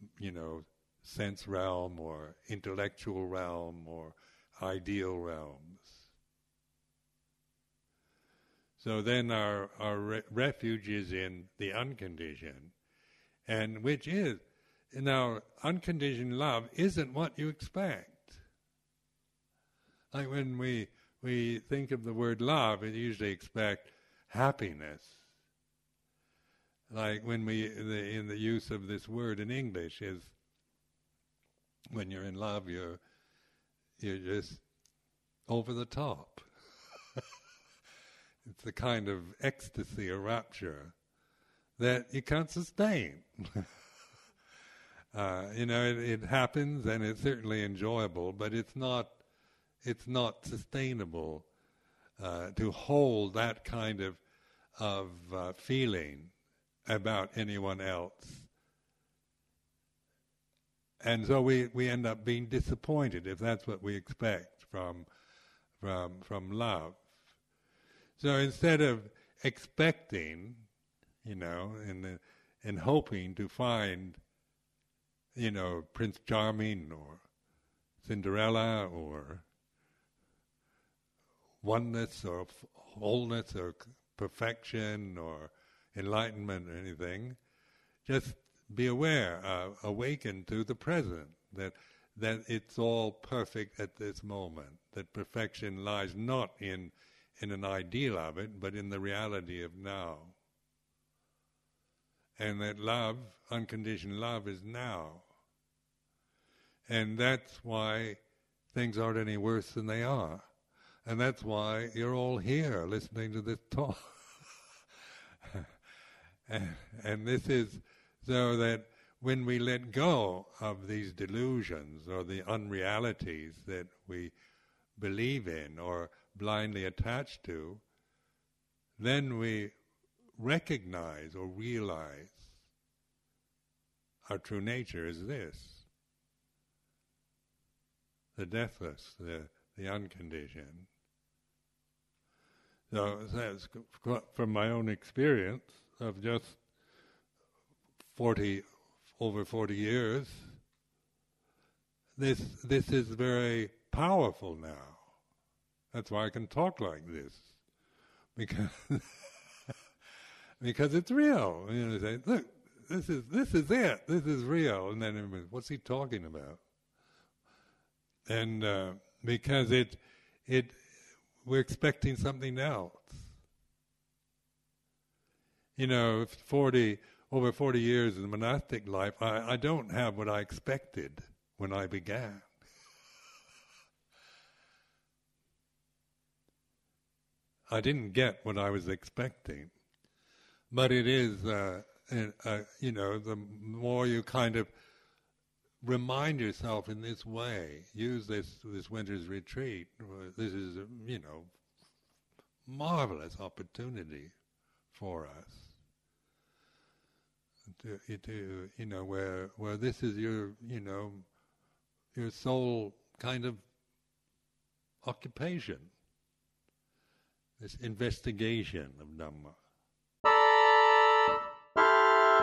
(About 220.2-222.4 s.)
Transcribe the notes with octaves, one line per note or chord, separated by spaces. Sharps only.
A4 D5 A#5 B5 E6
E4 G4 A4 E5 C6 F6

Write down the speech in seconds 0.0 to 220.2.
you know, sense realm or intellectual realm or ideal realms. So then our, our re- refuge is in the unconditioned, and which is, now, unconditioned love isn't what you expect. Like when we, we think of the word love, we usually expect happiness. Like when we, the, in the use of this word in English is, when you're in love, you're, you're just over the top. It's the kind of ecstasy or rapture that you can't sustain. uh, you know, it, it, happens and it's certainly enjoyable, but it's not it's not sustainable uh, to hold that kind of of uh, feeling about anyone else. And so we, we end up being disappointed if that's what we expect from from from love. So instead of expecting, you know, and and hoping to find, you know, Prince Charming or Cinderella or oneness or wholeness or perfection or enlightenment or anything, just be aware, uh, awaken to the present that that it's all perfect at this moment. That perfection lies not in in an ideal of it, but in the reality of now. And that love, unconditioned love, is now. And that's why things aren't any worse than they are. And that's why you're all here listening to this talk. and, and this is so that when we let go of these delusions or the unrealities that we believe in or blindly attach to, then we recognize or realize our true nature is this the deathless, the, the unconditioned. So that's from my own experience of just 40, over 40 years, this, this is very powerful now. That's why I can talk like this. Because, because it's real. You know, say, look, this is, this is it. This is real. And then everybody, what's he talking about? And, uh, because it, it, we're expecting something else. You know, 40, over 40 years in monastic life, I, I don't have what I expected when I began. I didn't get what I was expecting. But it is, uh, uh, you know, the more you kind of remind yourself in this way, use this this winter's retreat. This is, you know, marvelous opportunity for us. To, to you know where where this is your you know your sole kind of occupation. This investigation of dhamma.